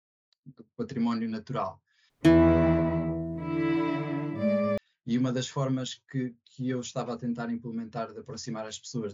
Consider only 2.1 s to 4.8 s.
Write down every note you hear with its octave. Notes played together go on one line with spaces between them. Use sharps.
E2 D#3 E3 E4
D3 E4
A2 G#3 D5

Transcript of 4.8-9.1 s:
E uma das formas que, que, eu estava a tentar implementar de aproximar as pessoas